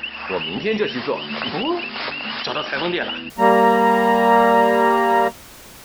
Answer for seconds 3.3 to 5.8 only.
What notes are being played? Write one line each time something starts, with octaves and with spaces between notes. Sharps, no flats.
G3 A#3 A#5